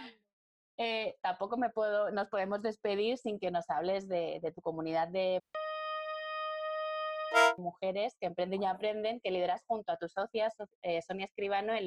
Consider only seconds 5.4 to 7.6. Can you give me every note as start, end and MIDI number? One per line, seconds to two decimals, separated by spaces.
5.55 7.42 75
7.34 7.48 64
7.34 7.48 70
7.34 7.48 77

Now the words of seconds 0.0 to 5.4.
eh, tampoco me puedo, nos podemos despedir sin que nos hables de, tu comunidad de